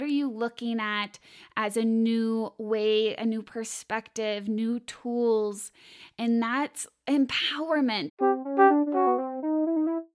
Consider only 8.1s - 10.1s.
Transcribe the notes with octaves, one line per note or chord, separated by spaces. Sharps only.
C4 G4
C#4
G4
D4
D4
C#4 F#4
B3
C4
D#4
E4
D#4
E4